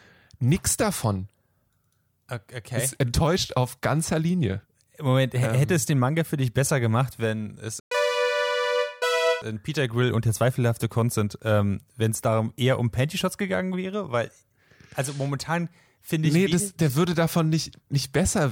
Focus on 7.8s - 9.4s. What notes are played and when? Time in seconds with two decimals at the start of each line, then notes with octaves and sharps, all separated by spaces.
7.91 B4 D5
9.02 B4 E5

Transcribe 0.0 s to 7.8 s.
Nix davon. Okay. Ist enttäuscht auf ganzer Linie. Moment, ähm, hätte es den Manga für dich besser gemacht, wenn es